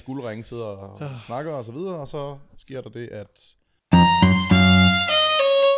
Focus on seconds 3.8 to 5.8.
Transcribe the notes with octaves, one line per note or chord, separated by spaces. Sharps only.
F2 A#5
F#2 C6
F#2 F5
D#5
C#5